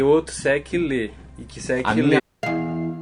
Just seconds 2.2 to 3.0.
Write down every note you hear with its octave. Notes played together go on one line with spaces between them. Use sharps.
E2 F5